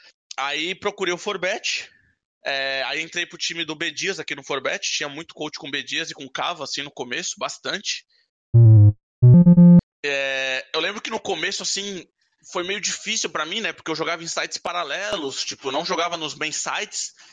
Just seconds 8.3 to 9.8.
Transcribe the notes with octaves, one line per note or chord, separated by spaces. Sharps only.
A#2
A2
G#2
B2
F3
F3
F3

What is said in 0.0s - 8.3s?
Aí procurei o Forbet, é, aí entrei pro time do B Dias aqui no Forbet, tinha muito coach com B Dias e com Cava, assim, no começo, bastante.